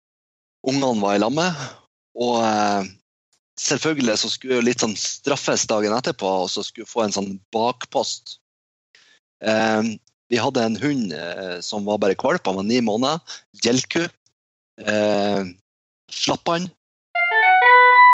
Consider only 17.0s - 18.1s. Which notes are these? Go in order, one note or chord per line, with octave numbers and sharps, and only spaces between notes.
F5
A4
F#5
B4
B5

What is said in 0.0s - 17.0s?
ungene var i lag Og selvfølgelig så skulle jeg litt sånn straffes dagen etterpå, og så skulle jeg få en sånn bakpost. Vi hadde en hund eh, som var bare kvalp, han var ni måneder. Gjelku. Eh, slapp han.